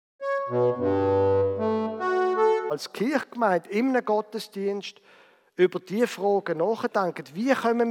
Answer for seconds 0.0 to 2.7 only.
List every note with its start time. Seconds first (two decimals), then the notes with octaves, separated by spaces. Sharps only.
0.22 C#5
0.49 B2
0.77 G2
1.58 A3
2.00 F#4
2.37 A4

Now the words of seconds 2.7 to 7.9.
als Kirchgemeinde im Gottesdienst über die Fragen nachdenken. Wie können